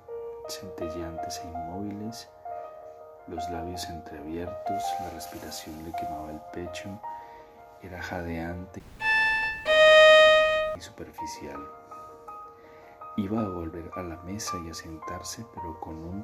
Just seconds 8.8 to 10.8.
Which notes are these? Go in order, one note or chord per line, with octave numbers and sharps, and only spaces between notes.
A5
D#5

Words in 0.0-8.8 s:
centelleantes e inmóviles, los labios entreabiertos, la respiración le quemaba el pecho, era jadeante